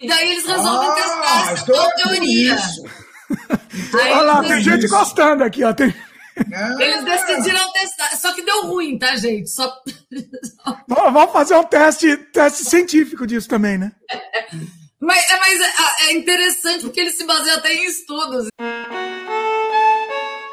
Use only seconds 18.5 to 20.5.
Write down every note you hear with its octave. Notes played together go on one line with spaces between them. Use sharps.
A#3
F#4
A4
A5
C#5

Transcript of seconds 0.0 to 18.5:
E daí eles resolvem Ah, testar essa teoria. isso. Aí Olha lá, tem gente isso. gostando aqui, ó. Tem... Ah, eles decidiram testar, só que deu ruim, tá, gente? Só Vamos fazer um teste, teste científico disso também, né? Mas, é, mas é, é interessante porque ele se baseia até em estudos.